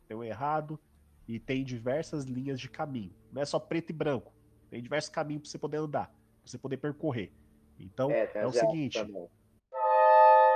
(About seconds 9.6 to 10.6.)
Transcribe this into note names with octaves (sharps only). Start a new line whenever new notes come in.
C5 D#5 A5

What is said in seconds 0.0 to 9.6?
tem o errado, e tem diversas linhas de caminho. Não é só preto e branco. Tem diversos caminhos para você poder andar, pra você poder percorrer. Então, é, é o seguinte: